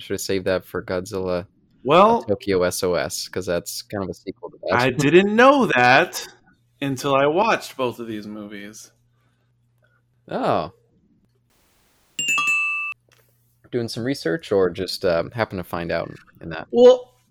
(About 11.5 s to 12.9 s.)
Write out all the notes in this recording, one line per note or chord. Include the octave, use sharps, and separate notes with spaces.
F7
E7
D6
E7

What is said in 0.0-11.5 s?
Should have saved that for Godzilla Well, uh, Tokyo SOS because that's kind of a sequel to that. I didn't know that until I watched both of these movies. Oh.